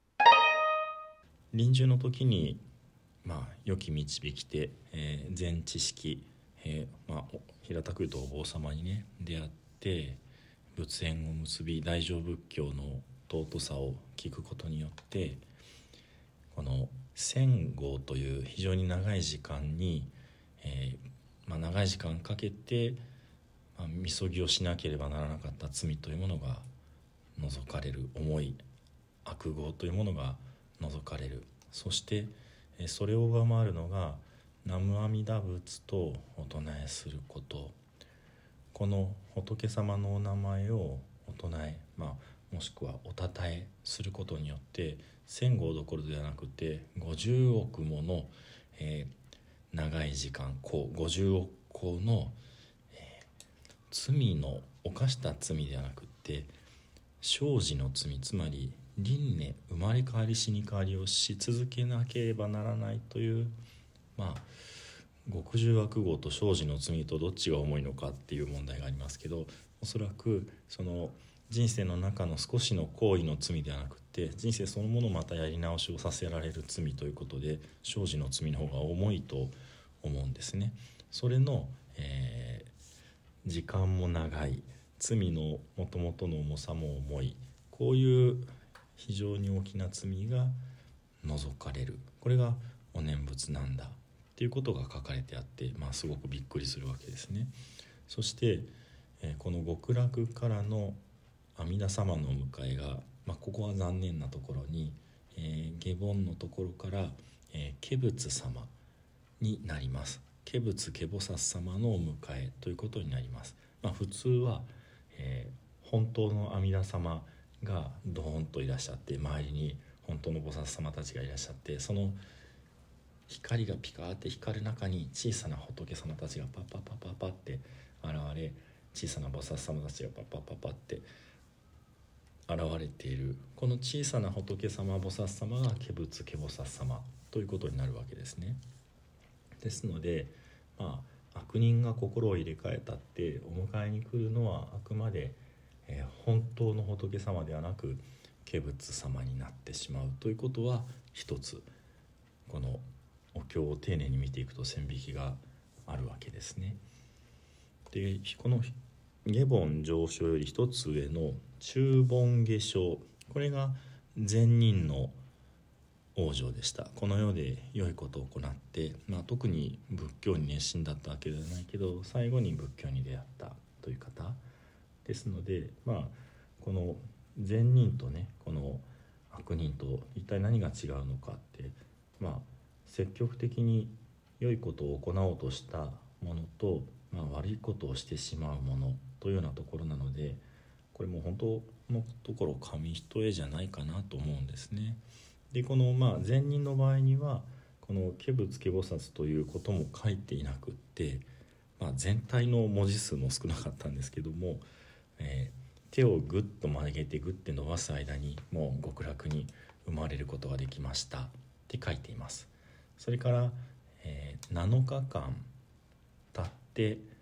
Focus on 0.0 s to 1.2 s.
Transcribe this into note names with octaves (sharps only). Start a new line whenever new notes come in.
G#5
A#5
D#5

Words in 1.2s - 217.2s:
臨終の時にまあ良き導き手、えー、全知識、えー、まあ、平たく言うとお坊様にね出会って仏縁を結び大乗仏教の尊さを聞くことによってこの戦後という非常に長い時間に、えー、まあ、長い時間かけてまあ、みそぎをしなければならなかった罪というものが除かれる重い悪業というものが除かれる。そしてそれを上回るのが南無阿弥陀仏とお唱えすること。この仏様のお名前をお唱え、ま あ、もしくはおたたえすることによって1,000号どころではなくて50億もの、えー、長い時間こう50億個の 罪の犯した罪ではなくって生児の罪つまり輪廻生まれ変わり死に変わりをし続けなければならないというまあ極重悪号と生児の罪とどっちが重いのかっていう問題がありますけどおそらくその人生の中の少しの行為の罪ではなくって人生そのものをまたやり直しをさせられる罪ということで生児の罪の方が重いと思うんですね。それの、えー時間も長い罪のもともとの重さも重いこういう非常に大きな罪が除かれるこれがお念仏なんだっていうことが書かれてあって、まあ、すごくびっくりするわけですね。そして、この極楽からの阿弥陀様の迎えが、まあ、ここは残念なところに、えー、下凡のところから、えー、化仏様になります。化仏化菩薩様のお迎えということになります。まあ、普通は、えー、本当の阿弥陀様がドーンといらっしゃって周りに本当の菩薩様たちがいらっしゃってその光がピカーって光る中に小さな仏様たちがパッパッパッパッパって現れ小さな菩薩様たちがパッパッパッパって現れているこの小さな仏様菩薩様が化仏化菩薩様ということになるわけですね。ですのでまあ悪人が心を入れ替えたってお迎えに来るのはあくまで、えー、本当の仏様ではなく化仏様になってしまうということは一つこのお経を丁寧に見ていくと線引きがあるわけですね。でこの下凡上昇より一つ上の中凡下昇これが善人の往生でしたこの世で良いことを行って、まあ、特に仏教に熱心だったわけではないけど最後に仏教に出会ったという方ですのでまあこの善人とねこの悪人と一体何が違うのかってまあ積極的に良いことを行おうとしたものと、まあ、悪いことをしてしまうものというようなところなのでこれも本当のところ紙一重じゃないかなと思うんですね。でこのまあ善人の場合にはこの「化仏化菩薩」ということも書いていなくって、まあ、全体の文字数も少なかったんですけども、えー、手をグッと曲げてグッて伸ばす間にもう極楽に生まれることができました。って書いています。それから、えー、7日間 経って